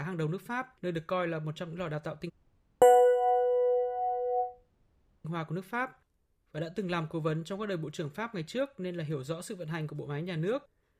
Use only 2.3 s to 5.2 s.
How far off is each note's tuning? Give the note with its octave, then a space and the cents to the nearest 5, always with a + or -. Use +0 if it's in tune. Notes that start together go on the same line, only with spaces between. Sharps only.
B4 +0 F#5 -5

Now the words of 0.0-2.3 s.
hàng đầu nước Pháp, nơi được coi là một trong những lò đào tạo tinh